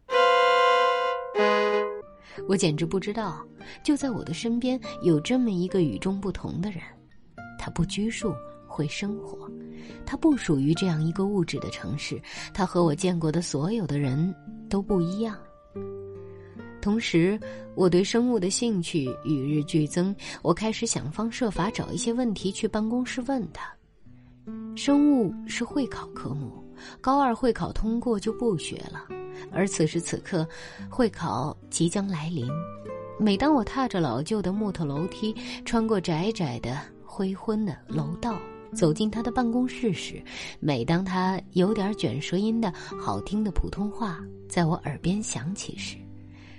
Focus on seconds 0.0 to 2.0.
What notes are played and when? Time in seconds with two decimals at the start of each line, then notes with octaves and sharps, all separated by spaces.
0.11 B4 C5 F5
1.36 G#3 G#4 B4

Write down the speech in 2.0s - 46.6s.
我简直不知道，就在我的身边有这么一个与众不同的人。他不拘束，会生活。他不属于这样一个物质的城市。他和我见过的所有的人都不一样。同时，我对生物的兴趣与日俱增。我开始想方设法找一些问题去办公室问他。生物是会考科目。高二会考通过就不学了，而此时此刻，会考即将来临。每当我踏着老旧的木头楼梯，穿过窄窄的灰昏的楼道，走进他的办公室时，每当他有点卷舌音的好听的普通话在我耳边响起时，